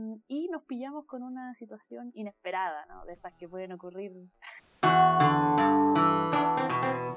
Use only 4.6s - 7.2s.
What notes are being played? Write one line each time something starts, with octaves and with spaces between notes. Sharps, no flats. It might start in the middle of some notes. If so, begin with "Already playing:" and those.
E2 F#4
D3
G2
E3
E2 D4
C4
B2
C4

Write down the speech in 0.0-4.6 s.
y nos pillamos con una situación inesperada. De estas que pueden ocurrir